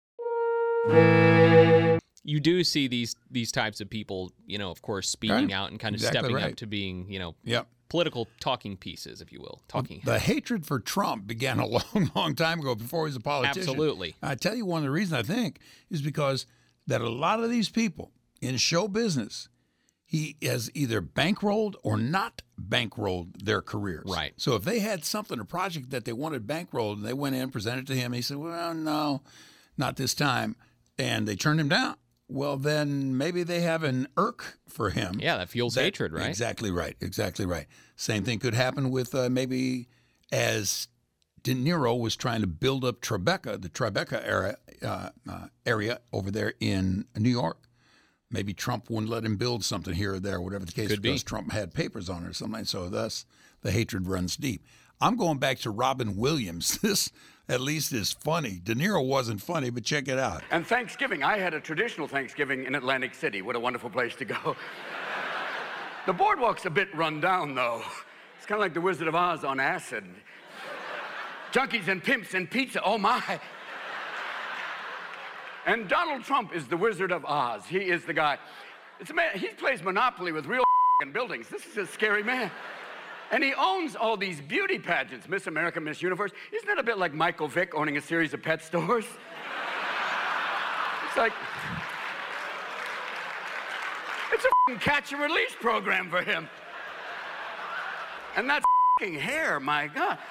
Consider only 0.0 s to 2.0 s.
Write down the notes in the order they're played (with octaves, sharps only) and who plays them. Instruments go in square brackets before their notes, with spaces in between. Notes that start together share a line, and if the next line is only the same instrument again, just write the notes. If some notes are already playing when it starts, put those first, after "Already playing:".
[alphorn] A#4
[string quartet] A2 E3